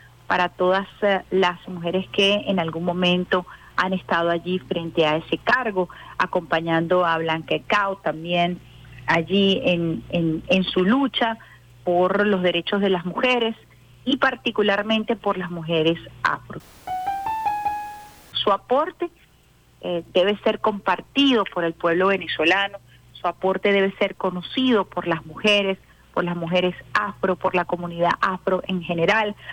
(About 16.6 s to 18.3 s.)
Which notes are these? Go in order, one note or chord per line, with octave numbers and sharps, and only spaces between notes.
F#5
G5
A5
G#5
G#5